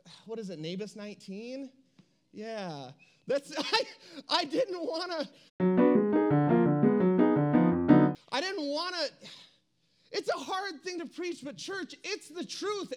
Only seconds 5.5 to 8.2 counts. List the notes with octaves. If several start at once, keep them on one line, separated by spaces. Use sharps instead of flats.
F#3
B3 D4 F#4 B4
G#3
D#4 G#4
D3
F3 A#3 F4
D3
G#3 B3
F#3
B3 D#4 G#4
D3
F3 B3 D#4
F2
D3 F#3 B3 D#4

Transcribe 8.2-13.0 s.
I didn't want to it's a hard thing to preach, but church, it's the truth.